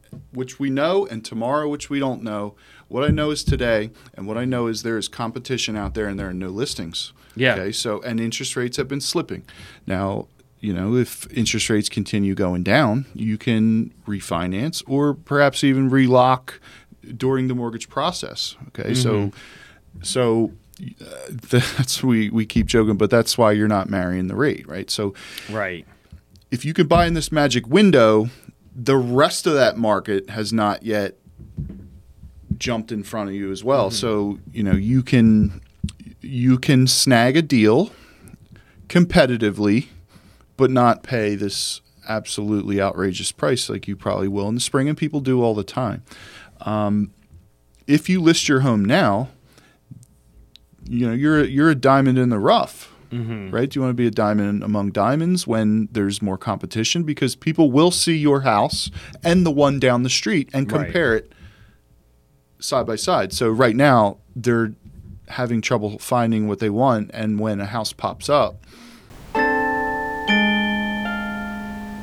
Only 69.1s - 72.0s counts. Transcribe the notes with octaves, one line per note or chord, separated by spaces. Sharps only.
C4 D4 A4 A5 A6
G#3 A6 D7 G7
F5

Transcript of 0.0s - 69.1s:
which we know and tomorrow which we don't know. What I know is today and what I know is there is competition out there and there are no listings. Yeah. Okay. So and interest rates have been slipping. Now, you know, if interest rates continue going down, you can refinance or perhaps even relock during the mortgage process. Okay, mm-hmm. so so uh, that's we we keep joking, but that's why you're not marrying the rate, right? So right, if you can buy in this magic window, the rest of that market has not yet jumped in front of you as well. Mm-hmm. So you know you can you can snag a deal competitively but not pay this absolutely outrageous price like you probably will in the spring, and people do all the time. Um, if you list your home now, you know you're a, you're a diamond in the rough. Mm-hmm. Right? Do you want to be a diamond among diamonds when there's more competition? Because people will see your house and the one down the street and compare right. it side by side. So right now they're having trouble finding what they want, and when a house pops up,